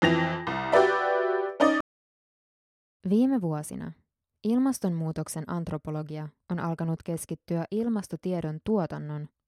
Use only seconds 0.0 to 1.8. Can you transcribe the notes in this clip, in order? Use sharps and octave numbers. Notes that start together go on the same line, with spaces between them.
F2 E3 A#6 F7
C2
F#4 G4 B4 D5 E5
C#4 D#4 D5 D#5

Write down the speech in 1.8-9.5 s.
Viime vuosina ilmastonmuutoksen antropologia on alkanut keskittyä ilmastotiedon tuotannon